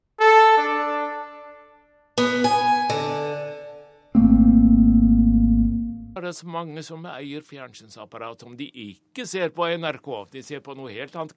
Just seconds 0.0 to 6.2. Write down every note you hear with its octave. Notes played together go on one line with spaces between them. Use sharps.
A4
D4
B3
G#5
D3
G#1 A3 A#3 C4